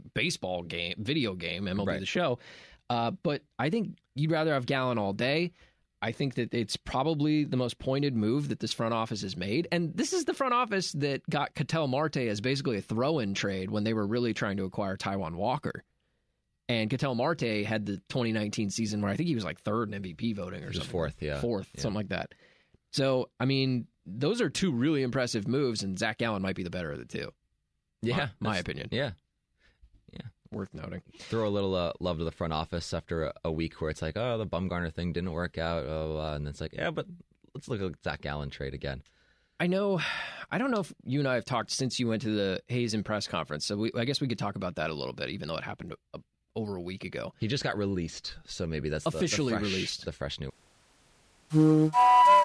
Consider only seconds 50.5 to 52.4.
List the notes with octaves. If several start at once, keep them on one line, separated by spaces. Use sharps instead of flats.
D#3
F#5 B5
D5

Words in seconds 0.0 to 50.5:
baseball game, video game, MLB right. the Show. Uh, but I think you'd rather have Gallen all day. I think that it's probably the most pointed move that this front office has made. And this is the front office that got Ketel Marte as basically a throw in trade when they were really trying to acquire Taijuan Walker. And Ketel Marte had the 2019 season where I think he was like third in MVP voting or something. Fourth, yeah. Fourth, yeah. something like that. So, I mean, those are two really impressive moves, and Zach Gallen might be the better of the two. Yeah. My, my opinion. Yeah worth noting. Throw a little uh, love to the front office after a, a, week where it's like, oh, the Bumgarner thing didn't work out, oh, and it's like, yeah, but let's look at Zach Gallen trade again. I know. I don't know if you and I have talked since you went to the Hazen press conference, so we, I guess we could talk about that a little bit, even though it happened a, over a week ago. He just got released, so maybe that's officially the, the fresh, released, the fresh new